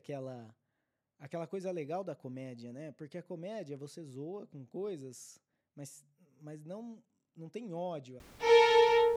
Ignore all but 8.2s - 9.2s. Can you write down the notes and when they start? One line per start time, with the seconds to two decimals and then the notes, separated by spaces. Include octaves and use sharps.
8.42 A4 A#4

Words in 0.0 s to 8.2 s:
aquela aquela coisa legal da comédia, né? Porque a comédia você zoa com coisas, mas, mas não não tem ódio